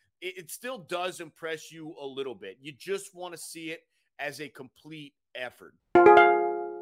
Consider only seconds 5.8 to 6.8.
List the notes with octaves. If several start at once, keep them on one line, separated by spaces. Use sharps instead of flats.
F4
G#4
F5